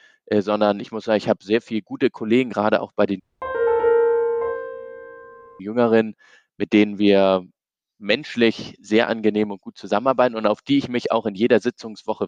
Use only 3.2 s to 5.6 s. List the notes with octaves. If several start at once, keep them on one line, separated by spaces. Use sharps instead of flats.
C5
A#4
A4
A#4
C5